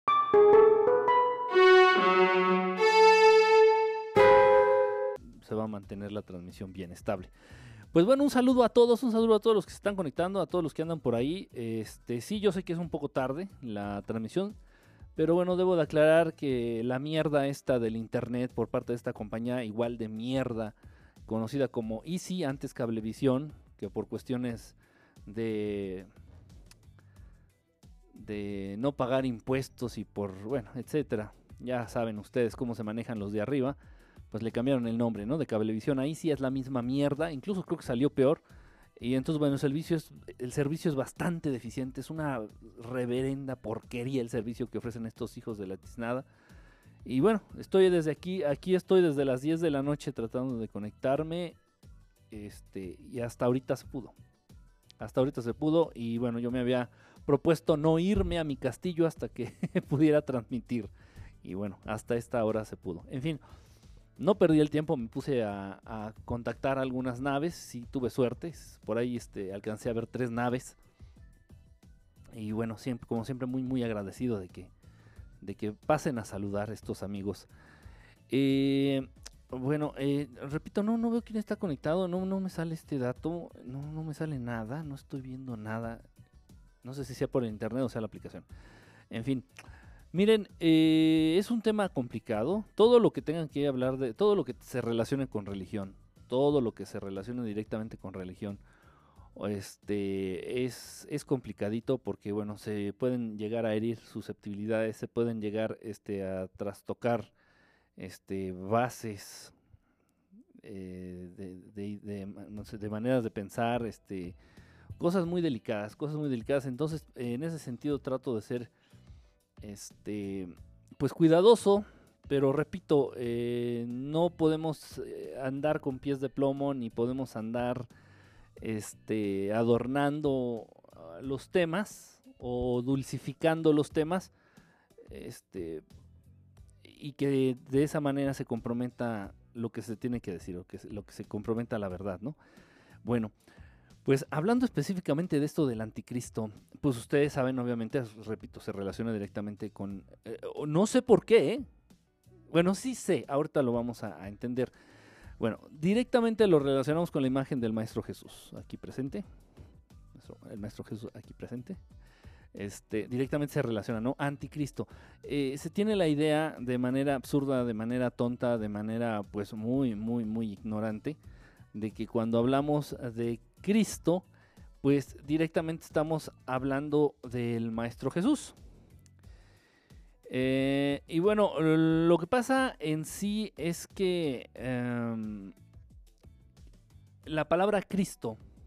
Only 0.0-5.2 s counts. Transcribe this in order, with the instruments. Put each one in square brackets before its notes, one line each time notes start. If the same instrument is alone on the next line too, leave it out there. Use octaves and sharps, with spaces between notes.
[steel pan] D6
G#4
A4
B4
B5
[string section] F#4
F#3
A4
[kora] G#4 B4 [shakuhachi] C5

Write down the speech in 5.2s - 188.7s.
se va a mantener la transmisión bien estable. Pues bueno, un saludo a todos, un saludo a todos los que se están conectando, a todos los que andan por ahí. Este, sí, yo sé que es un poco tarde la transmisión, pero bueno, debo de aclarar que la mierda esta del internet por parte de esta compañía, igual de mierda, conocida como Easy, antes Cablevisión, que por cuestiones de de no pagar impuestos y por, bueno, etcétera. Ya saben ustedes cómo se manejan los de arriba. Pues le cambiaron el nombre, ¿no? De Cablevisión. Ahí sí es la misma mierda. Incluso creo que salió peor. Y entonces, bueno, el servicio es, el servicio es bastante deficiente, es una reverenda porquería el servicio que ofrecen estos hijos de la tiznada. Y bueno, estoy desde aquí, aquí estoy desde las 10 de la noche tratando de conectarme. Este, y hasta ahorita se pudo. Hasta ahorita se pudo. Y bueno, yo me había propuesto no irme a mi castillo hasta que pudiera transmitir. Y bueno, hasta esta hora se pudo. En fin, no perdí el tiempo, me puse a, contactar algunas naves, sí tuve suerte, por ahí este, alcancé a ver tres naves. Y bueno, siempre, como siempre, muy, muy agradecido de que, de que pasen a saludar estos amigos. Eh, bueno, eh, repito, no, no veo quién está conectado, no, no me sale este dato, no, no me sale nada, no estoy viendo nada. No sé si sea por el internet o sea la aplicación. En fin, miren, eh, es un tema complicado. Todo lo que tengan que hablar de, todo lo que se relacione con religión, todo lo que se relacione directamente con religión, este, es, es complicadito porque, bueno, se pueden llegar a herir susceptibilidades, se pueden llegar este, a trastocar este, bases eh, de, de maneras de pensar, este, cosas muy delicadas, cosas muy delicadas. Entonces, en ese sentido trato de ser, este, pues cuidadoso, pero repito, eh, no podemos eh, andar con pies de plomo ni podemos andar, este, adornando ah, los temas o dulcificando los temas, este, y que de, esa manera se comprometa lo que se tiene que decir, que, lo que se comprometa la verdad, ¿no? Bueno, pues hablando específicamente de esto del anticristo, pues ustedes saben, obviamente, repito, se relaciona directamente con... Eh, no sé por qué, ¿eh? Bueno, sí sé, ahorita lo vamos a, entender. Bueno, directamente lo relacionamos con la imagen del Maestro Jesús, aquí presente. El Maestro Jesús aquí presente este, directamente se relaciona, ¿no? Anticristo. Eh, se tiene la idea de manera absurda, de manera tonta, de manera pues muy, muy, muy ignorante, de que cuando hablamos de Cristo, pues directamente estamos hablando del Maestro Jesús. Eh, y bueno, lo que pasa en sí es que em, la palabra Cristo,